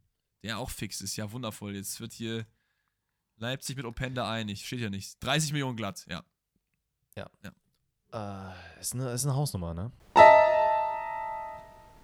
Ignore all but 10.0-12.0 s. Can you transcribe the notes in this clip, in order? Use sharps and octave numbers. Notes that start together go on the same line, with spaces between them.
D#5 E5 A5 A#5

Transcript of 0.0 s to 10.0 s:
Der auch fix ist, ja, wundervoll. Jetzt wird hier Leipzig mit Openda einig. Steht ja nicht. 30 Millionen glatt, ja. Ja. ja. Äh, ist, eine, ist eine Hausnummer, ne?